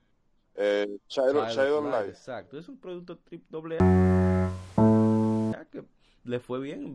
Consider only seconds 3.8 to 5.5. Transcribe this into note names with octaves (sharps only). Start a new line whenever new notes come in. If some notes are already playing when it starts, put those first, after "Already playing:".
Already playing: F#2 F#3
A2 A3